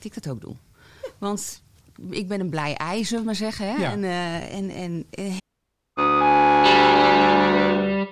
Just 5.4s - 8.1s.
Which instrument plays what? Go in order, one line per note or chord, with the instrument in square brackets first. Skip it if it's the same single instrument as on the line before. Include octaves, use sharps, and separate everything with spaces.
[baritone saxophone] D2 [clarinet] D#6
[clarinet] G#5
[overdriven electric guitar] G3
[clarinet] B4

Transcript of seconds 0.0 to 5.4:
ik dat ook doe. Want ik ben een blij ei, zullen we maar zeggen. Hè? Ja. En, eh, en, en eh,